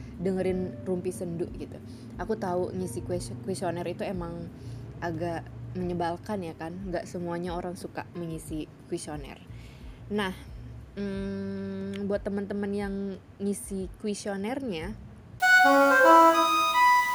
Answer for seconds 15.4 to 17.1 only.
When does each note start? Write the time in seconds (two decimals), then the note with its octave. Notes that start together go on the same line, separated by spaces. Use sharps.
15.42 F#5
15.65 C#4
15.91 C5
16.04 E4
16.34 D#6
16.74 B5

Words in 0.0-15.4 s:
dengerin rumpi sendu gitu. Aku tahu ngisi kuesioner itu emang agak menyebalkan ya kan nggak semuanya orang suka mengisi kuesioner. Nah hmm, buat teman-teman yang ngisi kuesionernya